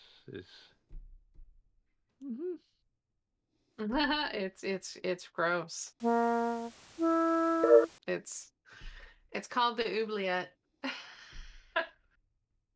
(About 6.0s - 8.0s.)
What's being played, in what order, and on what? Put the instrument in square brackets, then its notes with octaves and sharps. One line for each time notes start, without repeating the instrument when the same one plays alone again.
[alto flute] A#3
E4
[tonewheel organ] A#4 D5